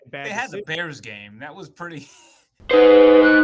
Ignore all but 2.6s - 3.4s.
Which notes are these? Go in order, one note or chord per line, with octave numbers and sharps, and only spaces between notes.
D#4 B4 C5
F#6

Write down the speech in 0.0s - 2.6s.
and bad. They had decisions. the Bears game. That was pretty.